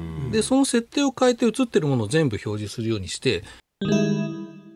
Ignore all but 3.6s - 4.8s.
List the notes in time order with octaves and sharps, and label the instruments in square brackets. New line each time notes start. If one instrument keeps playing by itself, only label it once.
[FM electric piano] G3
D#3
G#3
E4